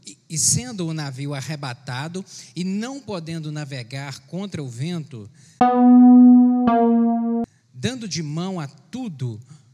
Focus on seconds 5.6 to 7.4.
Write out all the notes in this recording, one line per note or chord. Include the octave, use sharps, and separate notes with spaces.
B3
A#3